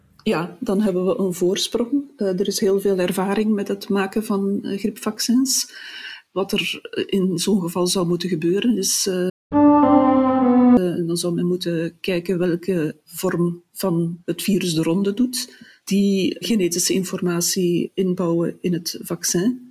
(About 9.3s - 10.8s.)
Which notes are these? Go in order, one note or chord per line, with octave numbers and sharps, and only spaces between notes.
D4
C4
B3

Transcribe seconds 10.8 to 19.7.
dan zou men moeten kijken welke vorm van het virus de ronde doet die genetische informatie inbouwen in het vaccin.